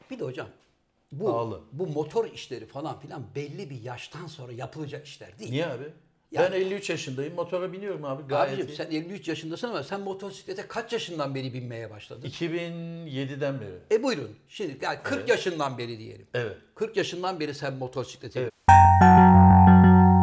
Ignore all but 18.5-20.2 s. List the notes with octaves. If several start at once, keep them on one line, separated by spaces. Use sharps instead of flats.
F#2 G5 A#5
F#2
F#3 F#5 A5
F#3
F#2
F#2
F#3
F#3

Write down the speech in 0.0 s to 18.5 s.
Bir de hocam bu, Pahalı. bu motor işleri falan filan belli bir yaştan sonra yapılacak işler değil. Niye abi? Yani- ben 53 yaşındayım. Motora biniyorum abi. Gayet Abicim iyi. sen 53 yaşındasın ama sen motosiklete kaç yaşından beri binmeye başladın? 2007'den beri. E buyurun. Şimdi yani 40 yaşından beri diyelim. Evet. 40 yaşından beri sen motosiklete Evet.